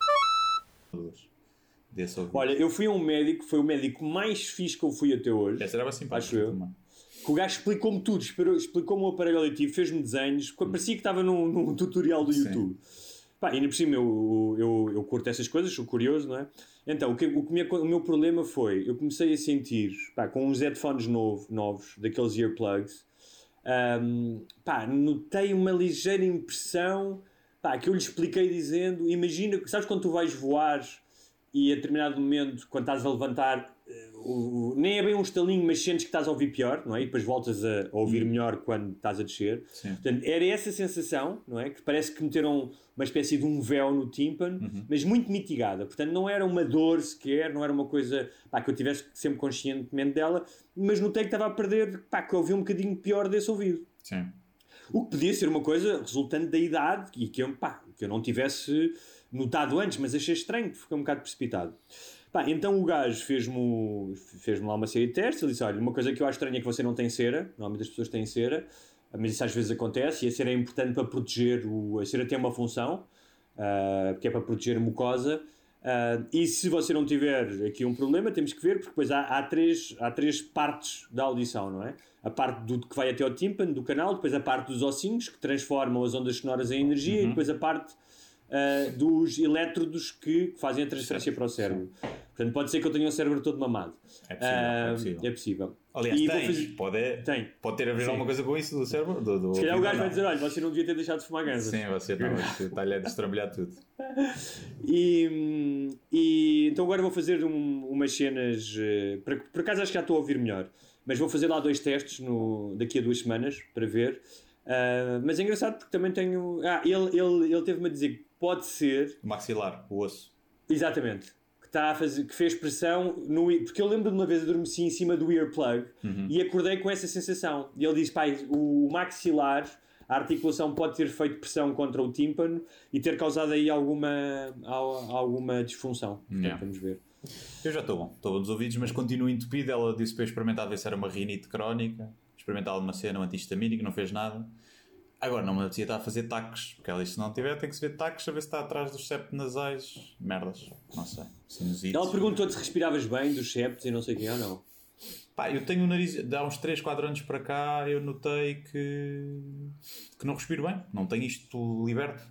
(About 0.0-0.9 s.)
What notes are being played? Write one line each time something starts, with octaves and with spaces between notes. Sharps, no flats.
E6
D5
C#6
E6